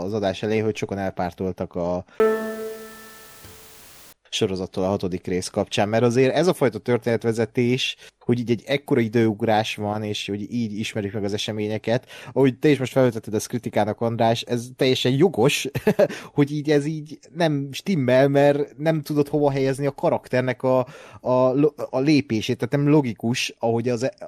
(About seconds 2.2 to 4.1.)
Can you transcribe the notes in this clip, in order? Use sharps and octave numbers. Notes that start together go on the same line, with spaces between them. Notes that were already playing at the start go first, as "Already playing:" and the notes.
Already playing: A3